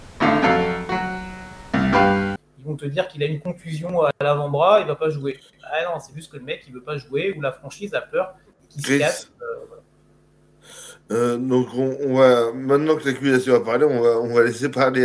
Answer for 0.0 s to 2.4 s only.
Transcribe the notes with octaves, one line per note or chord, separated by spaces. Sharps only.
G#1 A2 D3 F5
F2 F#3 A4 F5
F#3 F#4
C2
G2 G4 B4 F5 F#6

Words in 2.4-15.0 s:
ils vont te dire qu'il a une contusion à l'avant-bras, il va pas jouer. Ah non, c'est juste que le mec il veut pas jouer ou la franchise a peur qu'il se casse. Euh, euh, donc on, va maintenant que l'accusation a parlé, on va, on va laisser parler